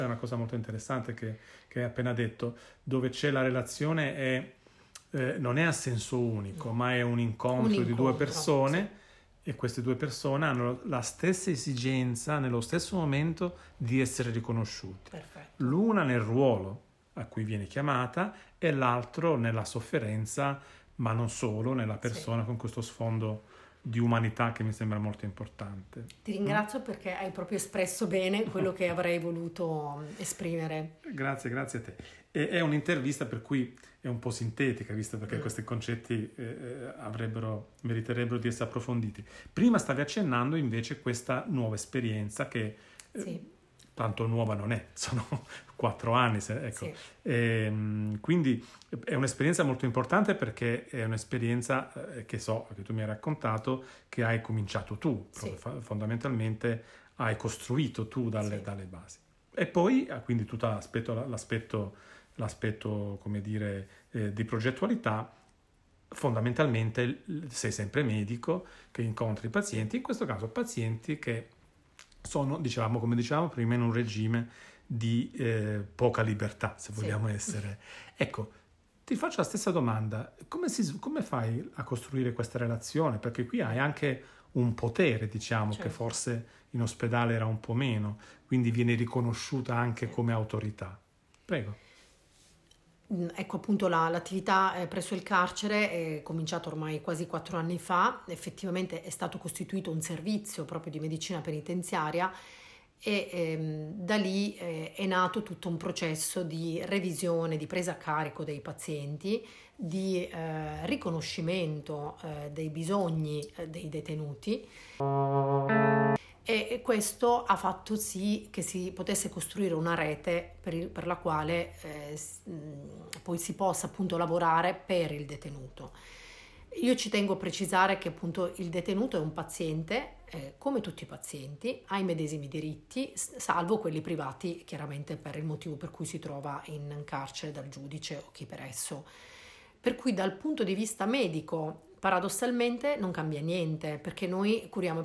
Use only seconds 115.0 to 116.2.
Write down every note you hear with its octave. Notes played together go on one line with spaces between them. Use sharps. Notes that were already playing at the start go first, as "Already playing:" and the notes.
Already playing: C#3
C#3 A3